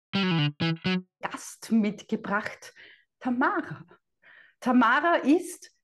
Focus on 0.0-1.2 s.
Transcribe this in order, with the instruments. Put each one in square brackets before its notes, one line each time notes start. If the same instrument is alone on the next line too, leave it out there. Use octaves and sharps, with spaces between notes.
[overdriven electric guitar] G3
F#3
E3
D3
E3
F#3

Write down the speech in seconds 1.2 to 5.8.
Gast mitgebracht, Tamara. Tamara ist